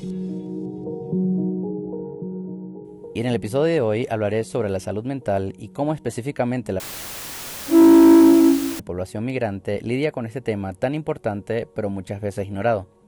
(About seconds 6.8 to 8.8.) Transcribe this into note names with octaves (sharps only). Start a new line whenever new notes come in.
C#4 E4